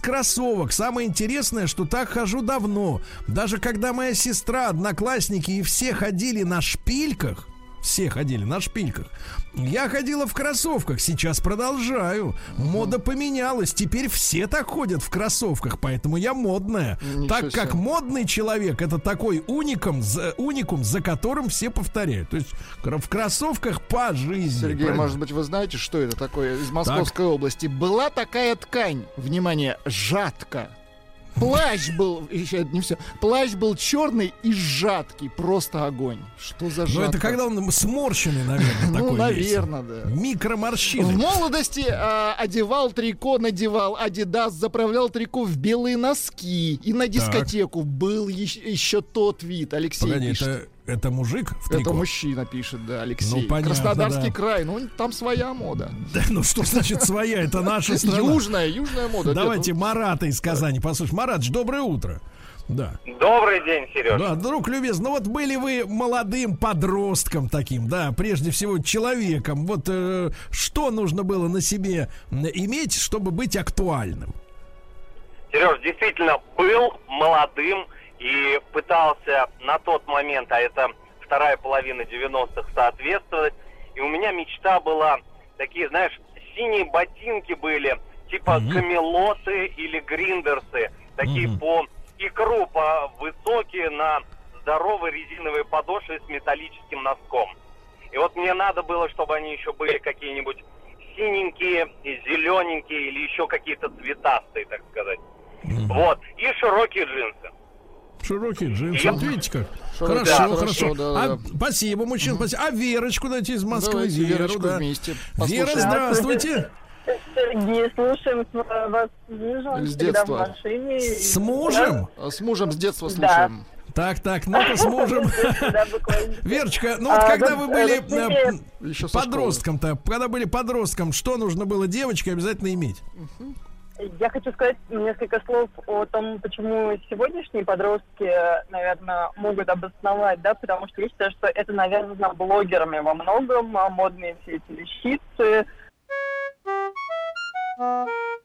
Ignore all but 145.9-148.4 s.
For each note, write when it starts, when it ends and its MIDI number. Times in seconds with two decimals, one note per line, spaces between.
146.10 146.47 73
146.67 146.86 67
146.96 147.07 85
147.10 147.29 76
147.36 147.49 89
147.55 147.71 78
147.79 148.02 59
148.06 148.34 70